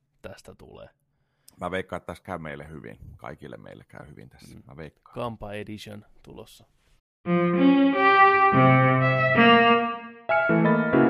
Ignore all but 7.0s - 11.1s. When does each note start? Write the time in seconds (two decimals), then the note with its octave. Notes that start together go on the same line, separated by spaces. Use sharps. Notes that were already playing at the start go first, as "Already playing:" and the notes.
7.26 F3
7.56 C#4
7.96 G4
8.53 C3
9.02 E5
9.36 A#3
10.29 E5 G#5 F6 C#7
10.49 E3 A3
10.64 A#3 D#5 B5 A6
10.93 C#3 A#3 C#4 E4 F#4 B4